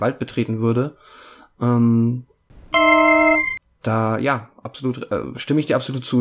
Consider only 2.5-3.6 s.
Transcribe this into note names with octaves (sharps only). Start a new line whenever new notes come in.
D#4 E5 C6 C7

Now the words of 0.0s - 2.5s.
Wald betreten würde. Ähm,